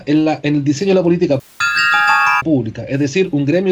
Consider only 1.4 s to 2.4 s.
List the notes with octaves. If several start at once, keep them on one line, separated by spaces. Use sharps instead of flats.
D#6 F6 G#6 A6 D#7 E7
G6 G#6 A#6 F7
G#5 D#6 F6
G#5 A5 C#6 D#6 A6 E7
B5 D7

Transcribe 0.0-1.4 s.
en, la, en el diseño de la política